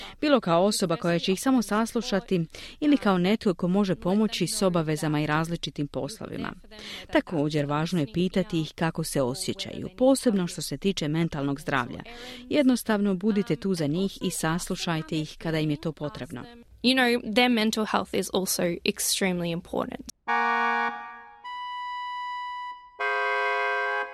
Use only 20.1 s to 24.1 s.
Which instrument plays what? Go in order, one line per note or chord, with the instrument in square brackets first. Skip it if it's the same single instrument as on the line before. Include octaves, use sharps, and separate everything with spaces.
[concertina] A#3 F#5 G#5 A#5 C#6 D6
B5
G#4 C5 F5 G#5 B5 C#6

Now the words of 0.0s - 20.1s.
Bilo kao osoba koja će ih samo saslušati ili kao netko ko može pomoći s obavezama i različitim poslovima. Također važno je pitati ih kako se osjećaju, posebno što se tiče mentalnog zdravlja. Jednostavno budite tu za njih i saslušajte ih kada im je to potrebno. You know, their mental health is also extremely important.